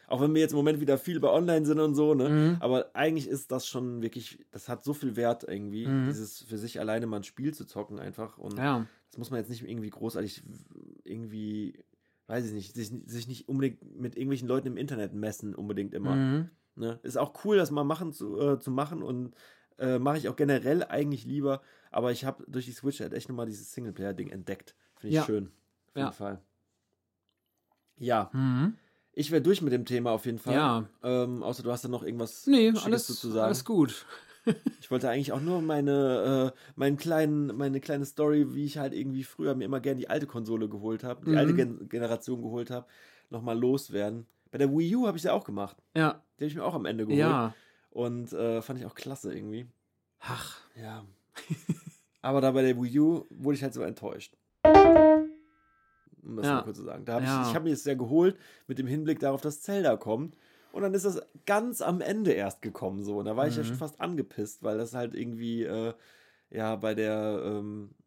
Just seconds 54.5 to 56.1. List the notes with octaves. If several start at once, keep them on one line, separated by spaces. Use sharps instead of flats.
D#4
G4
E4
D#4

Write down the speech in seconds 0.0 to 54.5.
Auch wenn wir jetzt im Moment wieder viel bei Online sind und so, ne? Mhm. Aber eigentlich ist das schon wirklich, das hat so viel Wert irgendwie, Mhm. dieses für sich alleine mal ein Spiel zu zocken einfach. Und Ja. das muss man jetzt nicht irgendwie großartig irgendwie, weiß ich nicht, sich, sich nicht unbedingt mit irgendwelchen Leuten im Internet messen, unbedingt immer. Mhm. Ne? Ist auch cool, das mal machen zu, äh, zu machen und äh, mache ich auch generell eigentlich lieber. Aber ich habe durch die Switch halt echt nochmal dieses Singleplayer-Ding entdeckt. Finde ich Ja. schön. Auf jeden Ja. Fall. Ja, Mhm. ich wäre durch mit dem Thema auf jeden Fall. Ja. Ähm, außer du hast da noch irgendwas Nee, Schickes alles, zu sagen. alles gut. Ich wollte eigentlich auch nur meine, äh, meinen kleinen, meine kleine Story, wie ich halt irgendwie früher mir immer gerne die alte Konsole geholt habe, die Mhm. alte Gen Generation geholt habe, nochmal loswerden. Bei der Wii U habe ich ja auch gemacht. Ja. Die habe ich mir auch am Ende geholt. Ja. Und äh, fand ich auch klasse irgendwie. Ach. Ja. Aber da bei der Wii U wurde ich halt so enttäuscht,